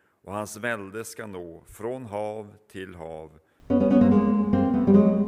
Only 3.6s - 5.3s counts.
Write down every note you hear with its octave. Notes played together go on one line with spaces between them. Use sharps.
B3 C#4
B3 C#4
B3 C#4
A#3 C4
G#3 A#3
A#3 C4
A3 B3
G3
F#3 G#3